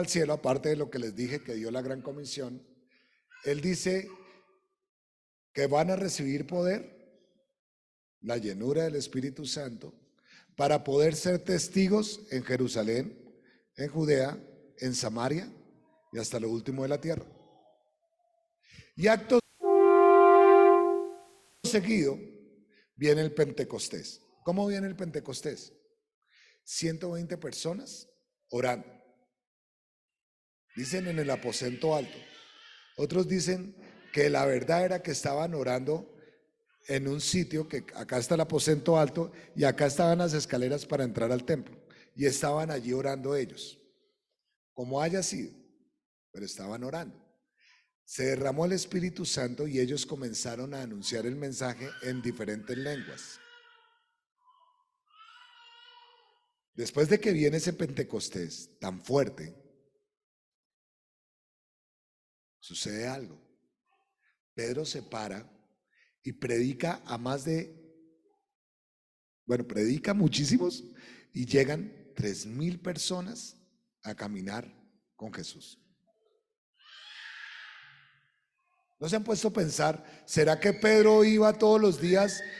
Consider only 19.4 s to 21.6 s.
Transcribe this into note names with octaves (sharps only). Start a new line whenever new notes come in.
F4 G4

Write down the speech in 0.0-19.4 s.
al cielo, aparte de lo que les dije que dio la gran comisión, Él dice que van a recibir poder, la llenura del Espíritu Santo, para poder ser testigos en Jerusalén, en Judea, en Samaria y hasta lo último de la tierra. Y acto